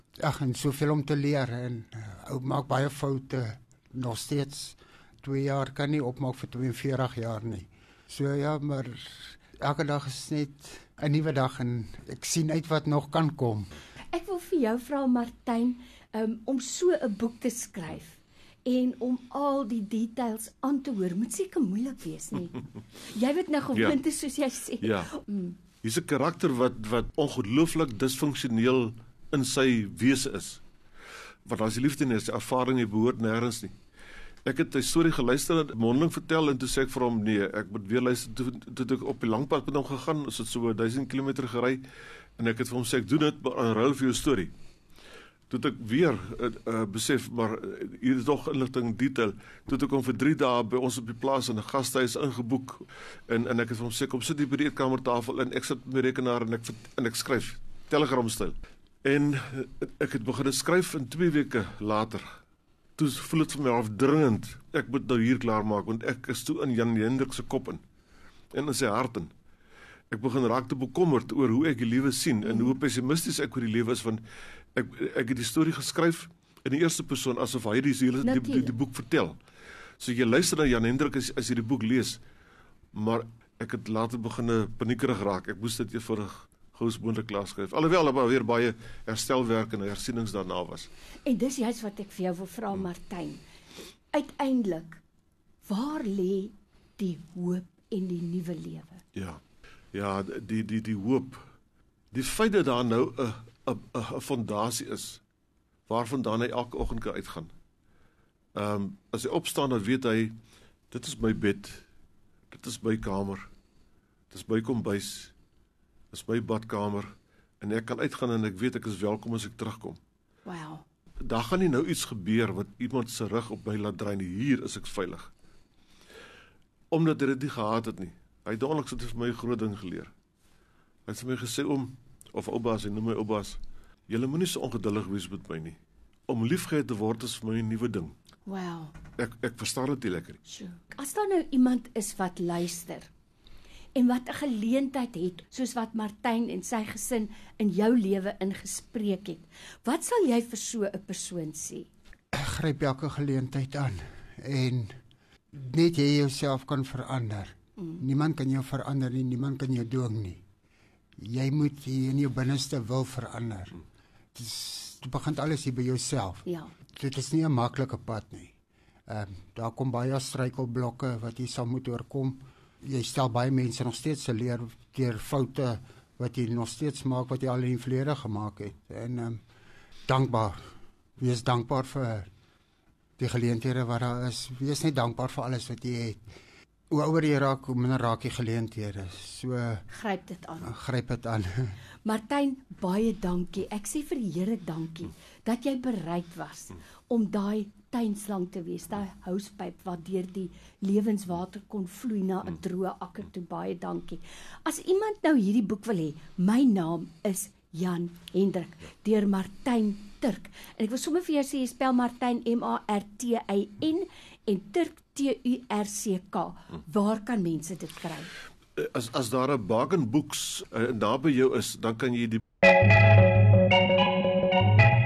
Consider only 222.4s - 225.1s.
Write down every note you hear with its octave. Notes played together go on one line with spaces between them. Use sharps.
F#3 E5 G#5
G#2
E5 G#5
G#2
F#3
G#2
F#3
F#3 F#5 A#5
F#3
G#5 B5
F#3
F#3
F#3
F#5 A#5
G#2
A#2 E5 G#5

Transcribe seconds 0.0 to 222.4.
ag en soveel om te leer en uh, ou maak baie foute nog steeds 2 jaar kan nie opmaak vir 42 jaar nie. So ja, maar elke dag is net 'n nuwe dag en ek sien uit wat nog kan kom. Ek wil vir jou vra Martyn um, om so 'n boek te skryf en om al die details aan te hoor moet seker moeilik wees nie. jy weet nou gewoonte ja. soos jy sê. Ja. Mm. Hier's 'n karakter wat wat ongelooflik disfunksioneel in sy wese is. Want as jy liefde nie is, die ervaring jy behoort nêrens nie. Ek het 'n storie geluister en mondeling vertel en toe sê ek vir hom nee, ek moet weer luister toe toe ek op die lang pad met hom gegaan, is dit so 1000 km gery en ek het vir hom sê ek doen dit in ruil vir jou storie. Toe ek weer uh, uh, besef maar uh, hier is nog inligting detail. Toe ek hom vir 3 dae by ons op die plaas in 'n gastehuis ingeboek en en ek het vir hom sê kom sit hier by die eetkamertafel en ek sit met my rekenaar en ek en ek skryf telegram styl. En ek het begin skryf in 2 weke later. Toe voel dit vir my afdringend. Ek moet nou hier klaar maak want ek is toe in Jan Hendrik se kop in en in sy hart in. Ek begin raak te bekommerd oor hoe ek die lewe sien en hoe pessimisties ek oor die lewe is want ek ek het die storie geskryf in die eerste persoon asof hy die hele die, die, die boek vertel. So jy luister na Jan Hendrik as as jy die boek lees. Maar ek het later begin paniekerig raak. Ek moes dit eenvoudig gous moontlik klaar skryf. Alhoewel daar weer baie herstelwerk en hersienings daarna was. En dis juist wat ek vir jou wil vra hmm. Martyn. Uiteindelik waar lê die hoop en die nuwe lewe? Ja. Ja, die die die hoop. Die feit dat daar nou 'n 'n 'n fondasie is waarvandaan hy elke oggend kan uitgaan. Ehm um, as hy opstaan dan weet hy dit is my bed. Dit is by kamer. Dit is by kombuis. Is by badkamer en ek kan uitgaan en ek weet ek is welkom as ek terugkom. Wow. Daar gaan nie nou iets gebeur wat iemand se rug op my laat draai nie. Hier is ek veilig. Omdat hy dit nie gehad het nie. Hy het onlangs dit vir my 'n groot ding geleer. Hy het vir my gesê om of oubaas, hy noem my oubaas. Julle moenie so ongeduldig wees met my nie. Om liefgehad te word is vir my 'n nuwe ding. Wow. Ek ek verstaan dit nie lekker nie. Sjoe. As daar nou iemand is wat luister en wat 'n geleentheid het soos wat Martyn en sy gesin in jou lewe ingespreek het, wat sal jy vir so 'n persoon sê? Gryp elke geleentheid aan en net jy jouself kan verander. Mm. Niemand kan jou verander nie, niemand kan jou dwing nie. Jy moet in jou binneste wil verander. Dit is dit begin alles hier by jouself. Ja. Dit is nie 'n maklike pad nie. Ehm um, daar kom baie struikelblokke wat jy sal moet oorkom. Jy stel baie mense nog steeds se leer deur foute wat jy nog steeds maak wat jy al in die verlede gemaak het. En ehm um, dankbaar. Wees dankbaar vir die geleenthede wat daar is. Wees net dankbaar vir alles wat jy het. Hoe ouer jy raak, hoe minder raak jy geleenthede. So Gryp dit aan. gryp dit aan. Martyn, baie dankie. Ek sê vir die Here dankie dat jy bereid was om daai tuinslang te wees, daai housepyp wat deur die lewenswater kon vloei na 'n droë akker toe. Baie dankie. As iemand nou hierdie boek wil hê, my naam is Jan Hendrik deur Martyn Turk. En ek wil sommer vir jou sê jy spel Martyn M A R T Y N en Turk T U R C K. Waar kan mense dit kry? Eh, As as daar 'n Bargain Books uh, naby jou is, dan kan jy die